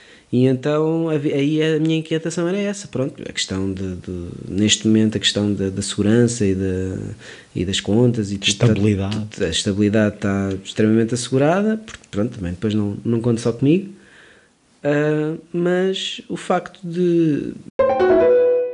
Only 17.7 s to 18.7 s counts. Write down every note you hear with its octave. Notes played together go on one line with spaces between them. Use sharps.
C5
G5
F#4
E4
B4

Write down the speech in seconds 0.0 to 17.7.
E então aí a minha inquietação era essa, pronto, a questão de, de neste momento a questão da, da segurança e, da, e das contas e estabilidade. a estabilidade está extremamente assegurada, porque pronto, também depois não, não conta só comigo. Uh, mas o facto de